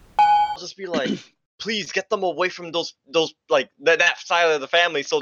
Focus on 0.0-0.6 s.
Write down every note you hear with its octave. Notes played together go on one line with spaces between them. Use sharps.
G#5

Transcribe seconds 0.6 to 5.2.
just be like. Please get them away from those those like that, that side of the family so